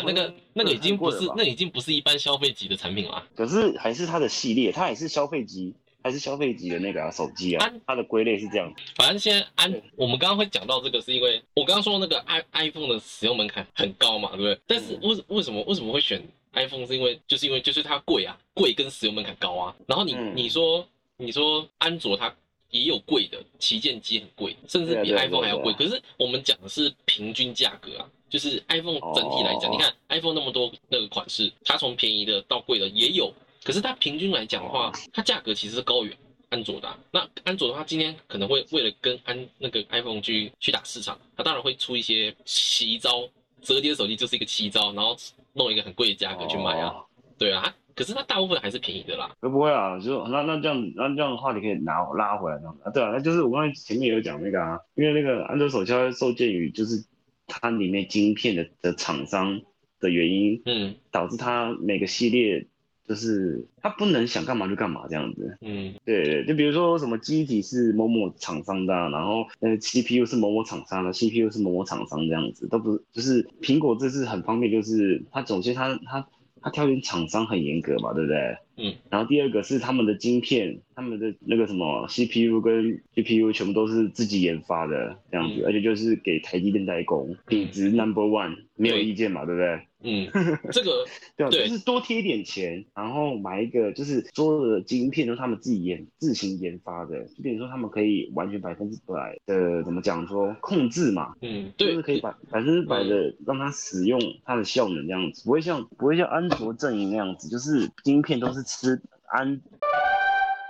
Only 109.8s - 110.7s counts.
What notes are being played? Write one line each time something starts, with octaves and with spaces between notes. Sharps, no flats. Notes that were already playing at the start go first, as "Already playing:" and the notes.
D5
F#5
G5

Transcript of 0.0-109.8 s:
那个那个已经不是，那已经不是一般消费级的产品了。可是还是它的系列，它也是消费级，还是消费级的那个手机啊。它的归类是这样。反正现在安，我们刚刚会讲到这个，是因为我刚刚说那个 i iPhone 的使用门槛很高嘛，对不对？但是为为什么为什么会选 iPhone？是因为就是因为就是它贵啊，贵跟使用门槛高啊。然后你你说。你说安卓它 也有贵的旗舰机，很贵，甚至比 iPhone 还要贵。可是我们讲的是平均价格啊，就是 iPhone 整体来讲，你看 iPhone 那么多那个款式，它从便宜的到贵的也有。可是它平均来讲的话，它价格其实是高于安卓的。那安卓的话，今天可能会为了跟安那个 iPhone 去去打市场，它当然会出一些奇招，折叠手机就是一个奇招，然后弄一个很贵的价格去卖啊。对啊。可是它大部分还是便宜的啦，会不会啊？就那那这样子，那这样的话你可以拿拉回来这样子啊？对啊，那就是我刚才前面有讲那个啊，因为那个安卓手机受限于就是它里面晶片的的厂商的原因，嗯，导致它每个系列 就是它不能想干嘛就干嘛这样子，嗯，对对，就比如说什么机体是某某厂商的，然后呃 CPU 是某某厂商的，CPU 是某某厂商这样子，都不是，就是苹果这次很方便，就是它首先它它。它挑选厂商很严格嘛，对不对？嗯。然后第二个是他们的晶片，他们的那个什么 CPU 跟 GPU 全部都是自己研发的这样子，而且就是给台积电代工，品质 Number One，没有意见嘛，对。不对？嗯，这个对，就是多贴一点钱，然后买一个，就是所有的晶片都是他们自己研自行研发的，就等于说他们可以完全百分之百的怎么讲说控制嘛，嗯，对，就是可以百百分之百的让它使用它的效能这样子，不会像不会像安卓阵营那样子，就是晶片都是吃安。